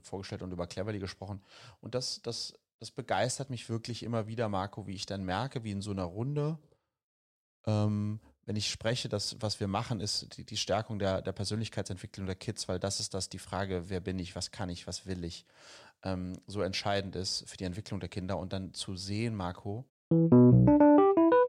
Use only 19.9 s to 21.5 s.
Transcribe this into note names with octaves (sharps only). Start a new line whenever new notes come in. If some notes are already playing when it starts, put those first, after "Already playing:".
E3
B2
B1
D4
D4
G4
E4
B4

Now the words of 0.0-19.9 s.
vorgestellt und über Cleverly gesprochen. Und das, das, das begeistert mich wirklich immer wieder, Marco, wie ich dann merke, wie in so einer Runde, ähm, wenn ich spreche, dass was wir machen, ist die, die Stärkung der, der Persönlichkeitsentwicklung der Kids, weil das ist das, die Frage, wer bin ich, was kann ich, was will ich ähm, so entscheidend ist für die Entwicklung der Kinder und dann zu sehen, Marco,